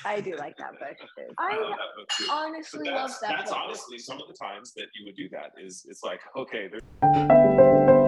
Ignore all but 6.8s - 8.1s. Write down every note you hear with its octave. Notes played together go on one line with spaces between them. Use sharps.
D3 G5
D3
B3 E5
G3
D3 C5
D3
B3 C5